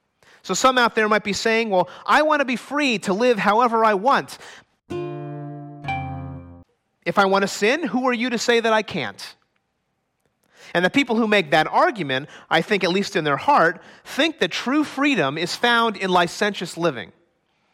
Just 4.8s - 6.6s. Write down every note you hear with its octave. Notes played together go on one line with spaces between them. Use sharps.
D3 D4 F4
F2 C#3 G5